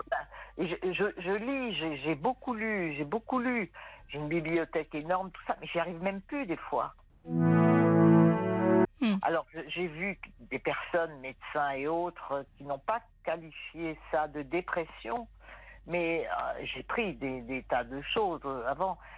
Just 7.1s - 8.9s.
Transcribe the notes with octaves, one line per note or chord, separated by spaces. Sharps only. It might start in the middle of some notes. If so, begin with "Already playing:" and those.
A2 E3 B3
A3
A2 F#3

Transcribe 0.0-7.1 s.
Et je, je, je lis, j'ai- beaucoup lu, j'ai beaucoup lu. J'ai une bibliothèque énorme, tout ça, mais j'y arrive même plus des fois.